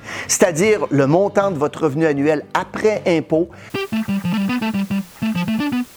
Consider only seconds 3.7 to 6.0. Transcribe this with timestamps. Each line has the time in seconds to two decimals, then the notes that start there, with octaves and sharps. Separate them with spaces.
3.75 G4
3.93 A3
4.09 G3
4.25 F3
4.34 A3
4.37 G3
4.49 B3
4.62 A3
4.74 G3
4.91 G3
5.22 A3
5.35 F3
5.48 A3
5.60 D4
5.73 B3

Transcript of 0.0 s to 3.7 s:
c'est-à-dire le montant de votre revenu annuel après impôt,